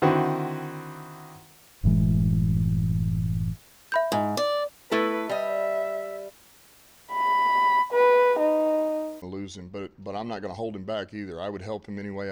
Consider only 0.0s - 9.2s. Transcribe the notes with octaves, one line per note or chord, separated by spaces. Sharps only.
D3 D#3 C4 E4 F#4
F#1 A2 E3 G#3
E5 B5 G6
G#2
D5
A3 E4 A4 B4
G3 D#5 E5
B5
B4
D#4